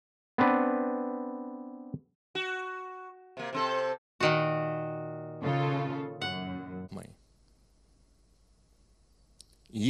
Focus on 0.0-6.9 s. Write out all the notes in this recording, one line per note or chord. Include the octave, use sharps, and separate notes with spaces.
B3 C4 D4 B4
F#4
C3 A#3
C3 C4 A4
A#2 D#3 F#4
C#3 F4 A4
F#2 F#5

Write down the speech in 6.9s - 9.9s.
мои, и